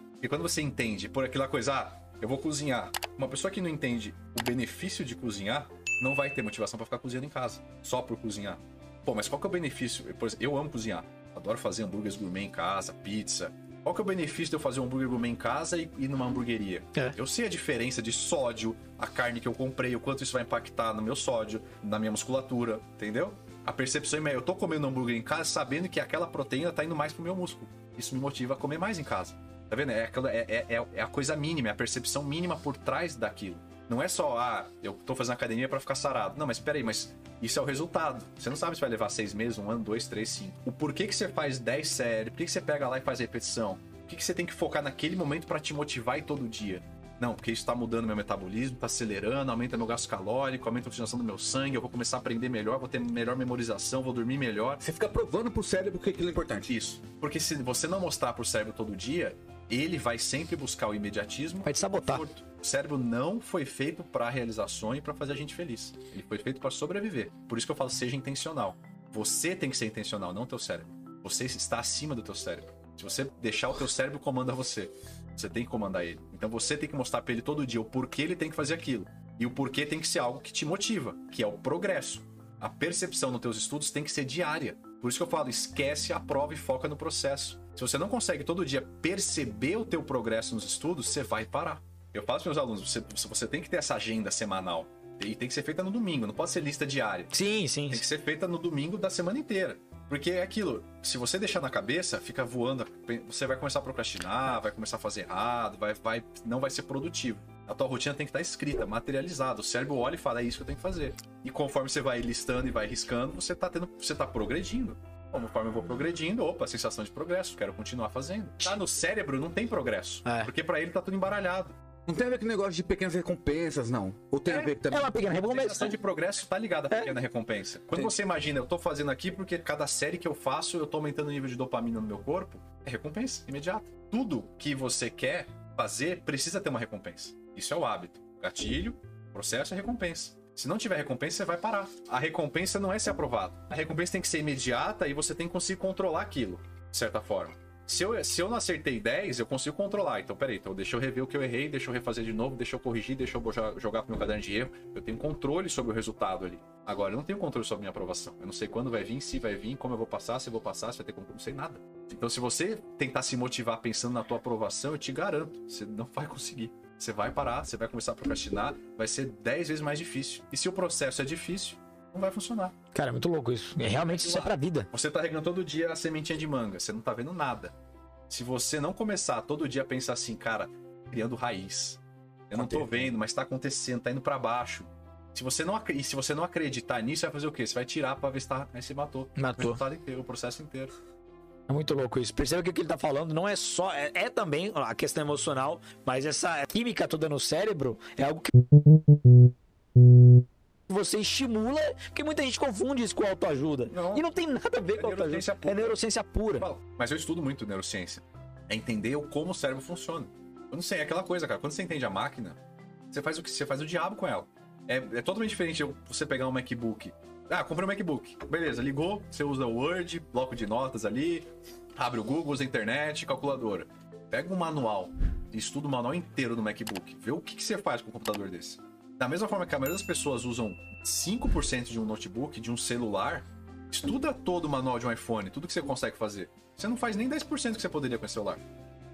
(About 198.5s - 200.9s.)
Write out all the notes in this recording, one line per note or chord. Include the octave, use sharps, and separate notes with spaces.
B2
D3
D3
D#3
D3
B2
B2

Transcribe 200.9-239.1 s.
você estimula, porque muita gente confunde isso com autoajuda. Não. E não tem nada a ver É com autoajuda. pura. É neurociência pura. Mas eu estudo muito neurociência. É entender o- como o cérebro funciona. Eu não sei, é aquela coisa, cara. Quando você entende a máquina, você faz o que? Você faz o diabo com ela. É, é totalmente diferente você pegar um MacBook. Ah, comprei um MacBook. Beleza, ligou, você usa o Word, bloco de notas ali, abre o Google, usa a internet, calculadora. Pega um manual estuda o manual inteiro do MacBook. Vê o que, que você faz com um computador desse. Da mesma forma que a maioria das pessoas usam 5% de um notebook, de um celular, estuda todo o manual de um iPhone, tudo que você consegue fazer. Você não faz nem 10% que você poderia com esse celular.